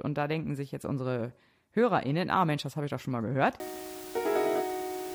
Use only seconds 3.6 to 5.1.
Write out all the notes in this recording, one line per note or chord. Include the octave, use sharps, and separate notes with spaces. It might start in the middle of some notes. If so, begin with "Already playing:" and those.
Already playing: D#4 F#4
F#4 A#4
E4 G#4
D#4 F#4
E4
D#4 F#4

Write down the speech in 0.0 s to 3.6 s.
Und da denken sich jetzt unsere HörerInnen, ah Mensch, das habe ich doch schon mal gehört.